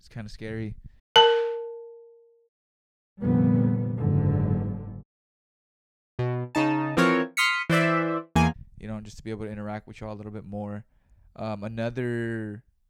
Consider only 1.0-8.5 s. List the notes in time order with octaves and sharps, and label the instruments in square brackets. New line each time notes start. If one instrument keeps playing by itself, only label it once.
[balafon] A#4 A5
[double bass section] F1 F2 A#2 D3 G3 B3
F#1 G#2 D3
[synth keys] B2
C#3 D#4 A5
E3 F3 C4 A#4 C#5
C6 D#6 F6 B6 C#7
E3 C5 D5 E5
E2 A#3 G#5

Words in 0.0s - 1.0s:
It's kind of scary,